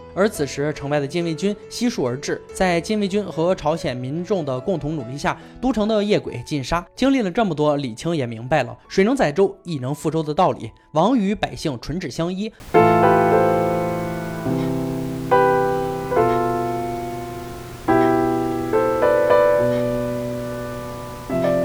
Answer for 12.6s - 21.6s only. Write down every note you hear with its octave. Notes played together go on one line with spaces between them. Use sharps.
A2 E3 F4 A4
G4 B4
A4 C5
C3 E3
G4 B4
B4
B2 F4 A4
B2 E4 G4
A4 C5
B4 D5
B4 D5
B2
C3 F3 E5
D5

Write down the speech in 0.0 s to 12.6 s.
而此时城外的禁卫军悉数而至，在禁卫军和朝鲜民众的共同努力下，都城的夜鬼尽杀。经历了这么多，李清也明白了“水能载舟，亦能覆舟”的道理。王与百姓唇齿相依。